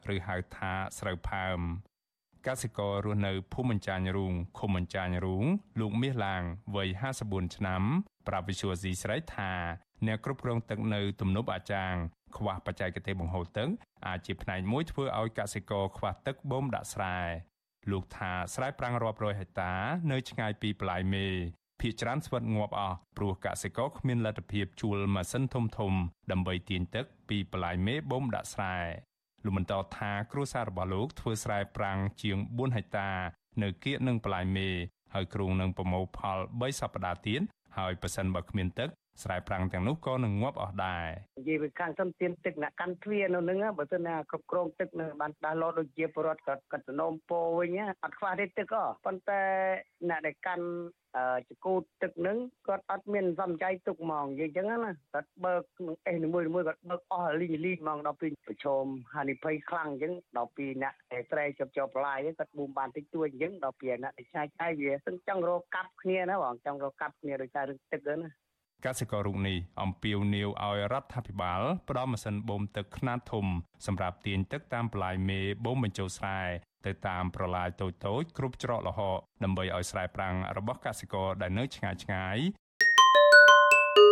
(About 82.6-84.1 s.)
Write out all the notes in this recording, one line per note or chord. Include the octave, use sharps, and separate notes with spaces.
A#6
C6
D5
F#6
C6
E7
G#4